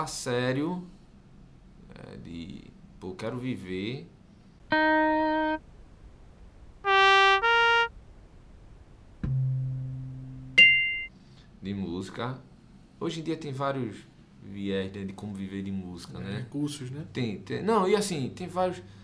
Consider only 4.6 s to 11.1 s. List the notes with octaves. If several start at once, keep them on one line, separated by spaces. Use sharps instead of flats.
D#4
G4
A#4
C3
C7 F7